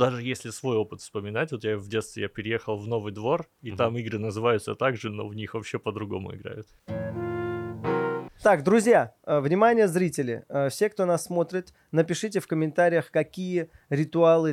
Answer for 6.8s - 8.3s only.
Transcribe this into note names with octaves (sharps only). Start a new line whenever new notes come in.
F2 A2 D#3 C#5
F4
C3 E3 F#3 A#4 C6